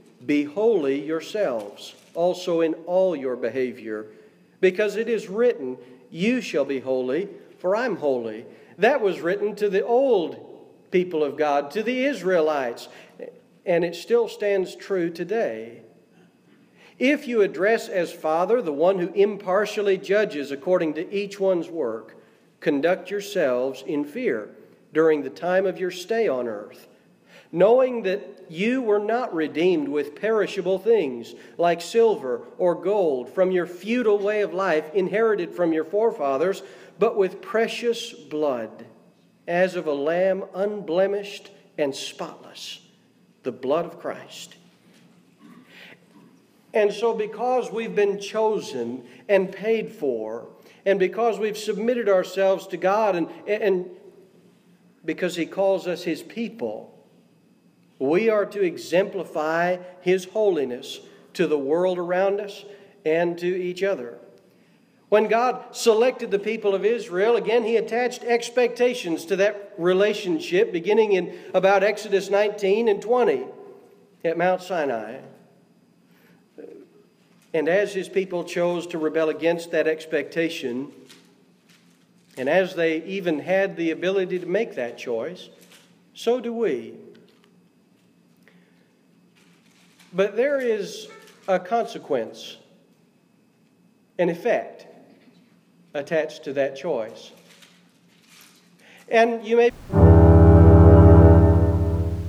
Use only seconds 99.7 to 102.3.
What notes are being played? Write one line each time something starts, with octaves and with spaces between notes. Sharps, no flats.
E2 G2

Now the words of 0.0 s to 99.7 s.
be holy yourselves, also in all your behavior, because it is written, You shall be holy, for I'm holy. That was written to the old people of God, to the Israelites, and it still stands true today. If you address as Father the one who impartially judges according to each one's work, conduct yourselves in fear during the time of your stay on earth knowing that you were not redeemed with perishable things like silver or gold from your futile way of life inherited from your forefathers, but with precious blood, as of a lamb unblemished and spotless, the blood of Christ. And so, because we've been chosen and paid for, and because we've submitted ourselves to God, and, and because He calls us His people, we are to exemplify His holiness to the world around us and to each other. When God selected the people of Israel, again, He attached expectations to that relationship beginning in about Exodus 19 and 20 at Mount Sinai. And as His people chose to rebel against that expectation, and as they even had the ability to make that choice, so do we. But there is a consequence, an effect attached to that choice. And you may